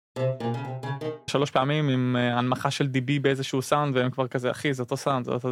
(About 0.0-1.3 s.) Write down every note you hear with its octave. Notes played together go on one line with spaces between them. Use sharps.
C3
A#2
C#3
C3
C#3
D#3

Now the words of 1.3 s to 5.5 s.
שלוש פעמים עם אה, הנמכה של דיבי באיזשהו סאונד והם כבר כזה אחי זה אותו סאונד זה אותו,